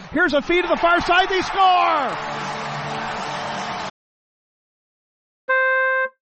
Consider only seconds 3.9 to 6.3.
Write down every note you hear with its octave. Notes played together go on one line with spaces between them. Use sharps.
C5